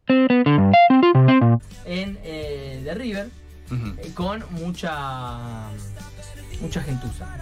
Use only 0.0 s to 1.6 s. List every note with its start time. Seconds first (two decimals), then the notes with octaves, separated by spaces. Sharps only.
0.10 C4
0.30 B3
0.46 D3
0.58 G2
0.73 F5
0.90 C4
1.03 F4
1.15 C3
1.28 C4
1.41 A#2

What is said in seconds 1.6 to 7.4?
en eh, de River Ujú. eh, con mucha mucha gentuza.